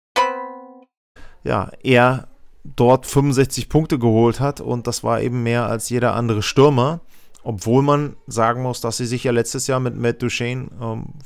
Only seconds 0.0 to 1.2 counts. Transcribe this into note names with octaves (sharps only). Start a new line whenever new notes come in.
B3 C4 B5